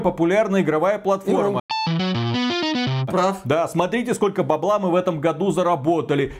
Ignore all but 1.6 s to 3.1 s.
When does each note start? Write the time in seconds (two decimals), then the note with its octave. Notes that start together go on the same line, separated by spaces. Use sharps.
1.71 A5
1.87 E3
1.99 F#3
2.14 A#2
2.34 B3
2.50 F4
2.63 D#4
2.75 B3
2.87 C3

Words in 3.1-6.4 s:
И он прав. Да, смотрите, сколько бабла мы в этом году заработали.